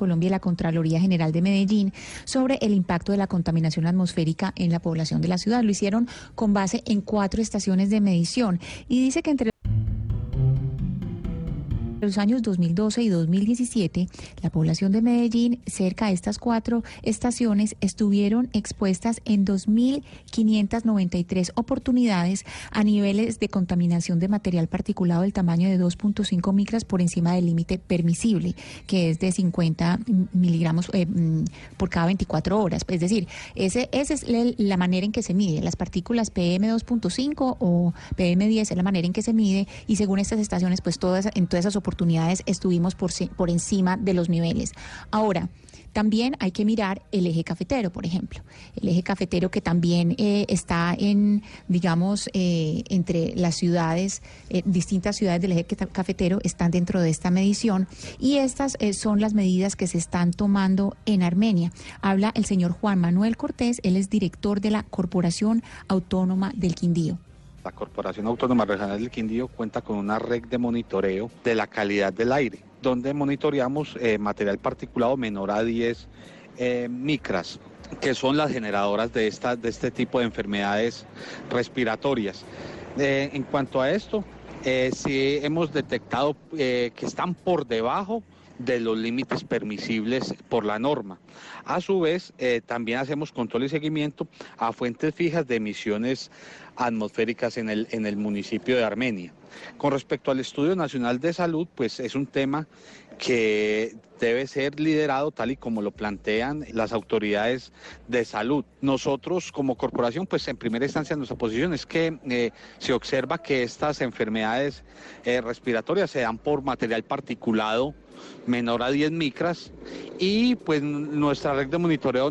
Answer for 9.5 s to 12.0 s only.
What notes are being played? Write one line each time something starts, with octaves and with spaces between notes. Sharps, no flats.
A2
A#2
B2
C3
C#3
F#3
F3
E3
D3
A#2